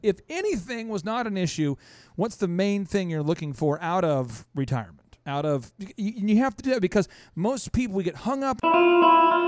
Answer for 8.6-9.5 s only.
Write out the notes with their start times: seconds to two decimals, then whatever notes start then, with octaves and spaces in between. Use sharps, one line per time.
8.64 E4
8.74 F4
9.02 E4
9.31 F4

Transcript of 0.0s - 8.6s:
If anything was not an issue, what's the main thing you're looking for out of retirement? Out of you, you have to do that because most people we get hung up